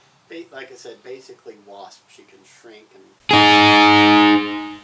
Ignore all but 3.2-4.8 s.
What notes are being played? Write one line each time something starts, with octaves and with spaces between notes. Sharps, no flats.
D#4 G#4